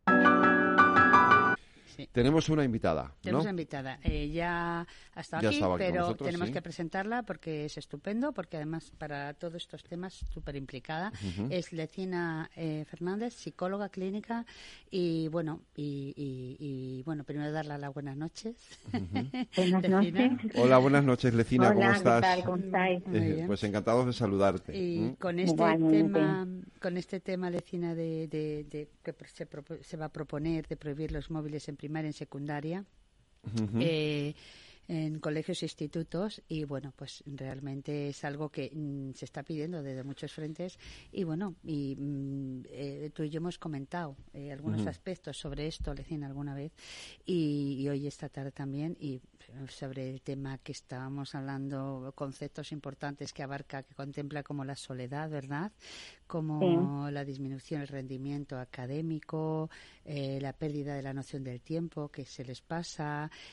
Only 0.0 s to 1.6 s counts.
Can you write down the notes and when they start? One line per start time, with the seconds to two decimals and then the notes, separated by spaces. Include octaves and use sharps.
0.07 F#3 B3 D4 E6 G#6
0.25 D6 F#6
0.43 E6 G#6
0.78 D6 F#6
0.96 E6 G#6
1.13 B5 D6
1.31 D6 F#6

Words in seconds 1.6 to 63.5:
tenemos una invitada. Tenemos una invitada. Eh, ya ha estado aquí, pero tenemos que presentarla porque es estupendo, porque además para todos estos temas súper implicada. Es Lecina eh, Fernández, psicóloga clínica y bueno, y, bueno, primero darle las buenas noches. buenas noches. Hola, buenas noches, Lecina, ¿cómo estás? ¿Cómo estáis? Eh, pues encantados de saludarte. Y ¿Mm? con este tema, con este tema, Lecina, de, de, que se, se va a proponer de prohibir los móviles en primaria, en secundaria. eh, en colegios e institutos y bueno pues realmente es algo que mm, se está pidiendo desde muchos frentes y bueno y mm, eh, tú y yo hemos comentado eh, algunos aspectos sobre esto Lecina alguna vez y, hoy esta tarde también y sobre el tema que estábamos hablando conceptos importantes que abarca que contempla como la soledad verdad como la disminución del rendimiento académico eh, la pérdida de la noción del tiempo que se les pasa